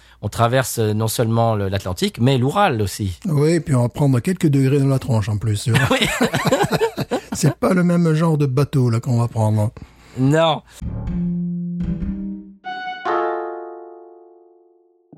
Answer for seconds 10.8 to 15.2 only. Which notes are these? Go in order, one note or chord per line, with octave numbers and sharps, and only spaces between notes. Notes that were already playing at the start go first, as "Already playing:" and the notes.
D1
F3
E3 G3
G3 D#4
F#5
F4 F#4 G#4 A4 D#5